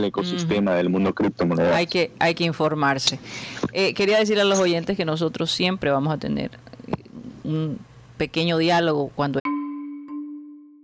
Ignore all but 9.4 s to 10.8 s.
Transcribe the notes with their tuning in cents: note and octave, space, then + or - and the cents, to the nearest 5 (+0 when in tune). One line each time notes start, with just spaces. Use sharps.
D4 -30
D4 +5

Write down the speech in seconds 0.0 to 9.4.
ecosistema del mundo criptomonedas. Hay que, hay que informarse. Eh, quería decir a los oyentes que nosotros siempre vamos a tener un pequeño diálogo cuando